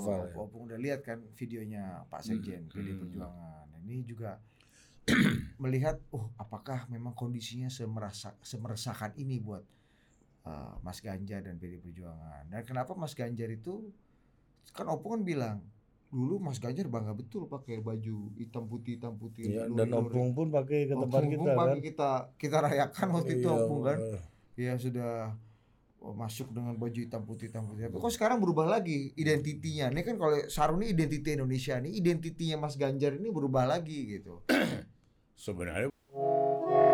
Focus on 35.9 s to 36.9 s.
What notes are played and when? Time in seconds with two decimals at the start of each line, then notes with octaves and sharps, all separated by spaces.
36.10 C#3
36.15 E3
36.59 E4
36.63 C#3 E3 F#4